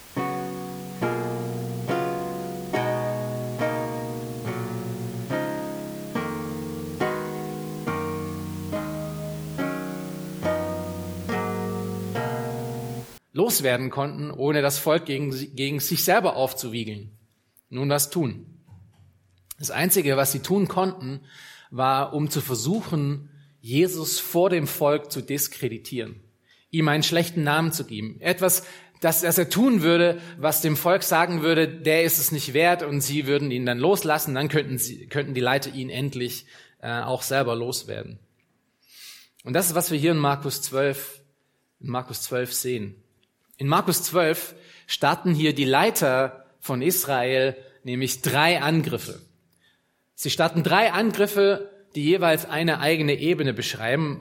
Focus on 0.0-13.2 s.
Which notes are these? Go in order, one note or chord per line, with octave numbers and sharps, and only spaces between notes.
C#3 F#3 B3 F#4
B1 B2 A#3 F4 G#4
C#2 C#3 F#3 B3 F4
B2 G#3 D#4 F#4
C#2 B2 A#3 D#4
B1 A#2 F#3
C#3 F3 G#3 D#4
F2 D#3 A#3
D#3 G#3 B3 F#4
F#2 D#3 A#3
D#2 D#3 G#3 D#4
D#3 F#3 C#4
F#2 F3 B3 D#4
G#2 F#3 A#3
C#2 B2 A#3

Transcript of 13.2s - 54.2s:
loswerden konnten, ohne das Volk gegen, gegen sich selber aufzuwiegeln. Nun was tun? Das Einzige, was sie tun konnten, war, um zu versuchen, Jesus vor dem Volk zu diskreditieren, ihm einen schlechten Namen zu geben. Etwas, das, das er tun würde, was dem Volk sagen würde, der ist es nicht wert und sie würden ihn dann loslassen, dann könnten, sie, könnten die Leiter ihn endlich äh, auch selber loswerden. Und das ist, was wir hier in Markus 12, in Markus 12 sehen. In Markus 12 starten hier die Leiter von Israel nämlich drei Angriffe. Sie starten drei Angriffe die jeweils eine eigene Ebene beschreiben.